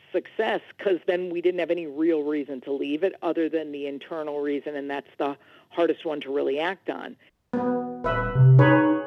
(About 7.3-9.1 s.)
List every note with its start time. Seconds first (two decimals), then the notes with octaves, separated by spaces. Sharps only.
7.53 B3
8.04 D#1 B4 E5
8.35 C3
8.59 D#4 G#4 B4 C#5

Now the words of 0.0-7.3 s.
success because then we didn't have any real reason to leave it other than the internal reason, and that's the hardest one to really act on.